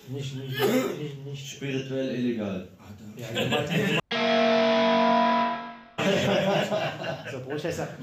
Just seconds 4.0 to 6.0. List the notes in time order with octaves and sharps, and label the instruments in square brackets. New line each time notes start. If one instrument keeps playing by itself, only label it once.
[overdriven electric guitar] A#3 E4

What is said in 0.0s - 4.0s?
Nicht, nicht, nicht, nicht spirituell illegal.